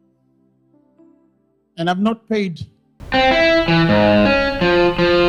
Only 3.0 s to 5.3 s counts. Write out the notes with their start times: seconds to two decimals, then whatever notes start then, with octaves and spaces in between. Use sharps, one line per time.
3.14 C4
3.31 E4
3.68 E3
3.89 G#2
4.25 C#4
4.61 F3
4.99 F3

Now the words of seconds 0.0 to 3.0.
And I've not paid